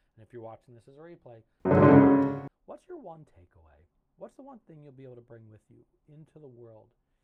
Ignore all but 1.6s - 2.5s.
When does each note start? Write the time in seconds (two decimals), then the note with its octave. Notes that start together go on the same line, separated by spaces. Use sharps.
1.65 F#2
1.71 D3
1.77 G#2
1.82 D3
1.88 C#3